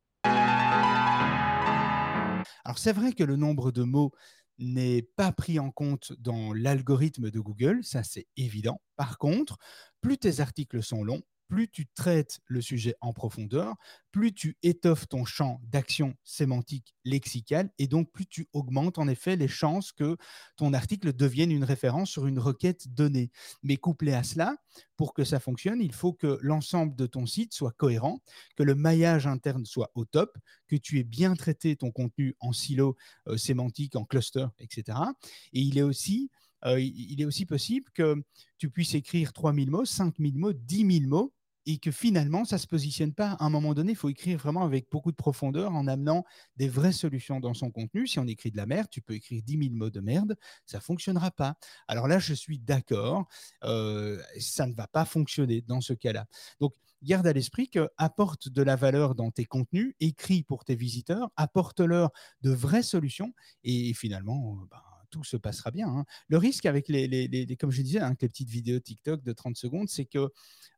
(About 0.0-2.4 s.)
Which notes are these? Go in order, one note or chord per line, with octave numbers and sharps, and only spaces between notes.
B2 G#3 G#5
G#5
A5
A5
B2 G#3 A5
B5
A5
G#5
E2 C#3 G#3
B5
E2 C#3 G#3 A5
G#2 F#3 A3